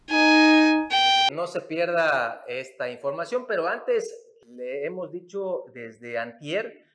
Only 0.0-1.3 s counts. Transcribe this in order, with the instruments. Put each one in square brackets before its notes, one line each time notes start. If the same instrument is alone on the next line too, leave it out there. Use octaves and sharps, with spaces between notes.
[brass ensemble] D#4 [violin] G#5
[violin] G5